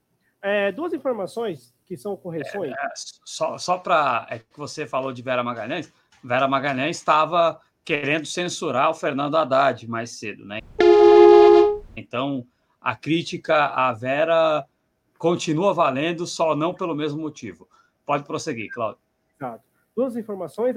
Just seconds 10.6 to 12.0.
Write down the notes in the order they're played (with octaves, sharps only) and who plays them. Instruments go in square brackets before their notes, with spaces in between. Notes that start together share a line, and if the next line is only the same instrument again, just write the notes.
[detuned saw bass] F4 [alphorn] G#4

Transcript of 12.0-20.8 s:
Então, a crítica à Vera continua valendo, só não pelo mesmo motivo. Pode prosseguir, Cláudio. Exato. Duas informações.